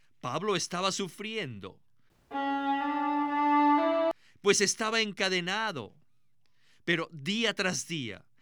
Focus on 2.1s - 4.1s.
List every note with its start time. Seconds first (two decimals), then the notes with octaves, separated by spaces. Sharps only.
2.33 C#4
2.81 D4
3.29 D4
3.78 E4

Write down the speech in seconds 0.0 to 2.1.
Pablo estaba sufriendo,